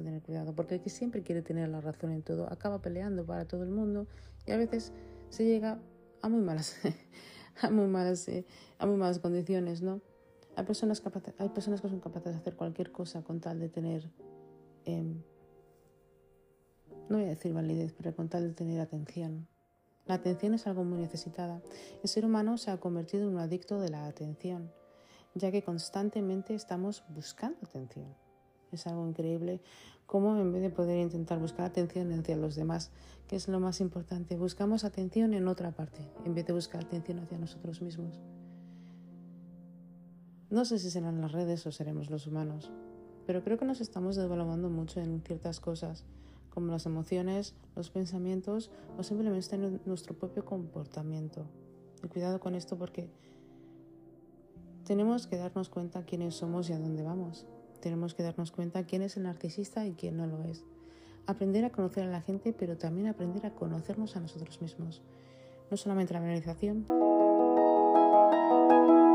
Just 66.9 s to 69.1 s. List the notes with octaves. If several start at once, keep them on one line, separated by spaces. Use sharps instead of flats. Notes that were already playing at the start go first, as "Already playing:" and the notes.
Already playing: B3 E4
G#3
G#3
B3
G#3 A#5
G#3
E4 G#5
G#3
E4 A#5
B3
B3 G#5
E4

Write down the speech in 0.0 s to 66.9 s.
que tener cuidado, porque el que siempre quiere tener la razón en todo acaba peleando para todo el mundo y a veces se llega a muy malas a muy malas, eh, a muy malas condiciones, ¿no? Hay personas, hay personas que son capaces de hacer cualquier cosa con tal de tener em, no voy a decir validez, pero con tal de tener atención. La atención es algo muy necesitada. El ser humano se ha convertido en un adicto de la atención, ya que constantemente estamos buscando atención. Es algo increíble cómo en vez de poder intentar buscar atención hacia los demás, que es lo más importante, buscamos atención en otra parte, en vez de buscar atención hacia nosotros mismos. No sé si serán las redes o seremos los humanos, pero creo que nos estamos devaluando mucho en ciertas cosas, como las emociones, los pensamientos o simplemente nuestro propio comportamiento. Y cuidado con esto porque tenemos que darnos cuenta quiénes somos y a dónde vamos. Tenemos que darnos cuenta quién es el narcisista y quién no lo es. Aprender a conocer a la gente, pero también aprender a conocernos a nosotros mismos. No solamente la realización,